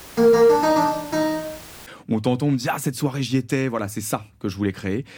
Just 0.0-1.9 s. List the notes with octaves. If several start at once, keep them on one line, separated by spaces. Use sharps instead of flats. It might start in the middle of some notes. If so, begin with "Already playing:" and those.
A#3
A#3
D4
D#4
D4
D#4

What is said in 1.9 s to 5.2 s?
on t'entend, on me dit ah cette soirée j'y étais. Voilà, c'est ça que je voulais créer.